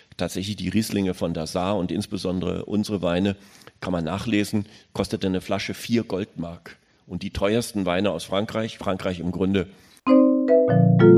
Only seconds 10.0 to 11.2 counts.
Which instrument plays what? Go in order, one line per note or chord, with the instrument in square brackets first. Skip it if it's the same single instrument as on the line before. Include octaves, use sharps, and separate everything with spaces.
[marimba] C4 D#4 C5 D5
B4 E5
A#2 D3 F3
G3 A#3 F4 A4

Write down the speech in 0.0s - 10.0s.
tatsächlich die Rieslinge von Dassar und insbesondere unsere Weine, kann man nachlesen, kostete eine Flasche vier Goldmark. Und die teuersten Weine aus Frankreich, Frankreich im Grunde